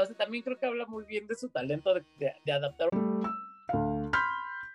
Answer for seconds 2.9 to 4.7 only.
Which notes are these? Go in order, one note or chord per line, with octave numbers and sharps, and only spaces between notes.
G3 A3
E6
D2 F5
B5 C6 F6 G6 B6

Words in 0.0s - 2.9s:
O sea, también creo que habla muy bien de su talento de, de- de adaptar